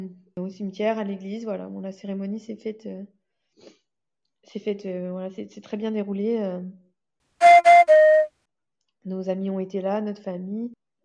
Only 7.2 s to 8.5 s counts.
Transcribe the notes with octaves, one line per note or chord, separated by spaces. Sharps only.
F5
F5
D#5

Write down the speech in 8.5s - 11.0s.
nos amis ont été là, notre famille.